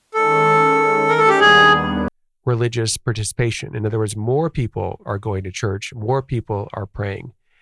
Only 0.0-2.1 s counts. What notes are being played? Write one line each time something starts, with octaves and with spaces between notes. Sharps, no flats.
D#3 G#3 C#4 A4
A#4
A4
G4
D#2 D#3 G3 B3 D4 G#4